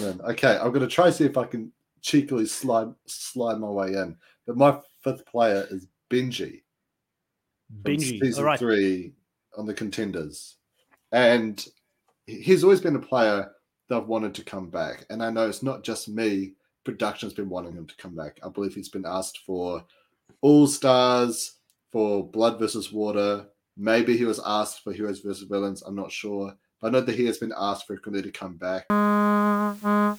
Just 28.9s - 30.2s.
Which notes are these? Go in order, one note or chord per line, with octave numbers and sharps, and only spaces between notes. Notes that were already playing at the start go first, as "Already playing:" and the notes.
Already playing: G#3
G#3